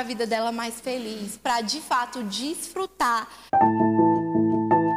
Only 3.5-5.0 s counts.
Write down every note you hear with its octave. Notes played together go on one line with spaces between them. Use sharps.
G5
A2 A5
A2
E3
E3
A2
A2
E3 A5